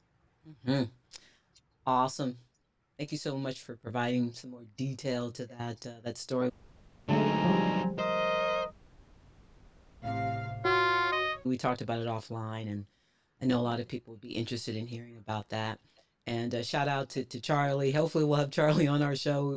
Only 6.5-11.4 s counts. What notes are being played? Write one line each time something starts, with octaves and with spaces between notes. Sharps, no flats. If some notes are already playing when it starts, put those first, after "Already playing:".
D3 F#3 G#3 A3 C4 D#4 G#5 A#5
F3 G3
A#4 C5 D#5
A1 C3 F5
F4 F#4 C#5 C6
D#5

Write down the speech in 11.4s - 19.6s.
We talked about it offline, and I know a lot of people would be interested in hearing about that. And uh, shout out to, to Charlie. Hopefully, we'll have Charlie on our show.